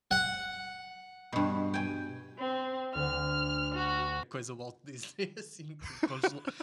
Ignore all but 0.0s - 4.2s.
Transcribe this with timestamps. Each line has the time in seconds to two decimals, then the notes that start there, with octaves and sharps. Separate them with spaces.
0.11 F#5
1.32 G2 B2
1.74 G5 G#5
2.38 C4
2.95 D2 F6
3.75 F#4